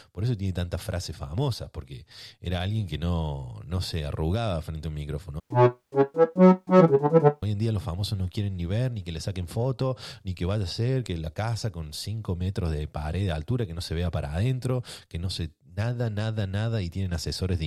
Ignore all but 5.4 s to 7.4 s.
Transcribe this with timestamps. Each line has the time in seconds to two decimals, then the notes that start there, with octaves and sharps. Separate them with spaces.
5.53 B2
5.95 C#3
6.17 E3
6.38 F#3
6.70 F#3
6.80 E3
6.90 C#3
7.01 D3
7.12 E3
7.22 D3